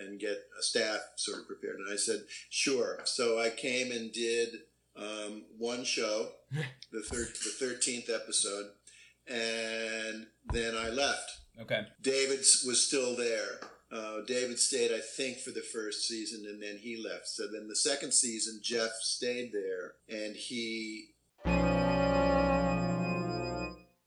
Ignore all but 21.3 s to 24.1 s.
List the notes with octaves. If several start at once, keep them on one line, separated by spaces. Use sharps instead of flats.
B1 F3 C#4 D5 D#7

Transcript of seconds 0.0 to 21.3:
and get a staff sort of prepared? And I said, sure. So I came and did um, one show, the, thir- the 13th episode, and then I left. Okay. David was still there. Uh, David stayed, I think, for the first season, and then he left. So then the second season, Jeff stayed there, and he